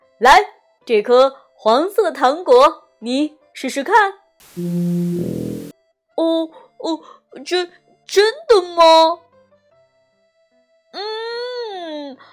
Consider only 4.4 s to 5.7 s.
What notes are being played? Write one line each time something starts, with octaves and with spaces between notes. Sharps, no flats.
F3
E1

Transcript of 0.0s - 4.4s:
来，这颗黄色的糖果。你试试看，